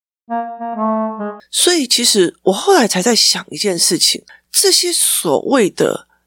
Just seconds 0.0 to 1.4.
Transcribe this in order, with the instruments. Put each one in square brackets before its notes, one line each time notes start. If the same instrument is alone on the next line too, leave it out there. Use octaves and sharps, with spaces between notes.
[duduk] A#3
A#3
A3
G#3